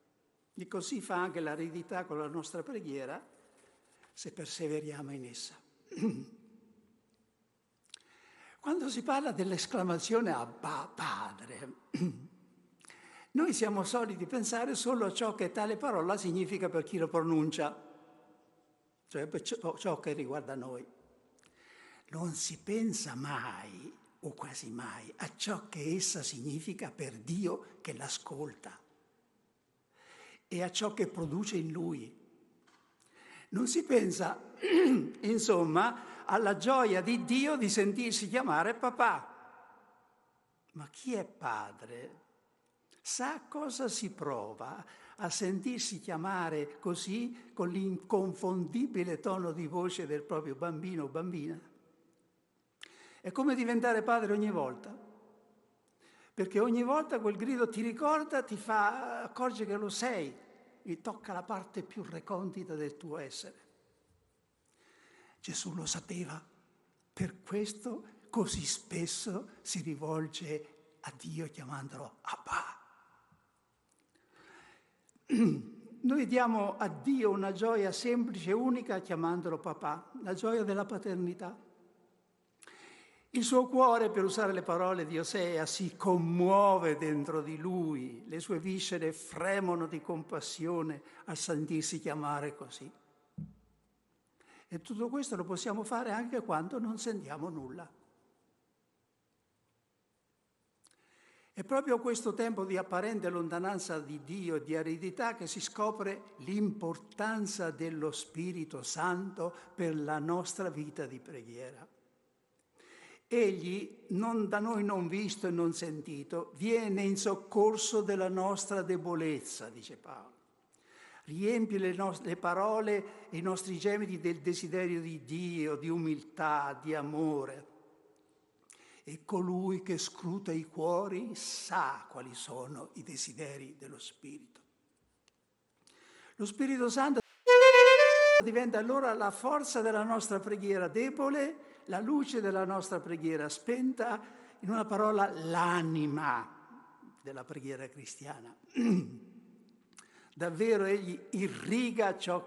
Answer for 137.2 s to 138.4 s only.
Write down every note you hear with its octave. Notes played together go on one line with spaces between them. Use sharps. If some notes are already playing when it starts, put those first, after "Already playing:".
B4
C5
B4
C5
D5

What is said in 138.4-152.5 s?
diventa allora la forza della nostra preghiera debole, la luce della nostra preghiera spenta, in una parola l'anima della preghiera cristiana. Davvero egli irriga ciò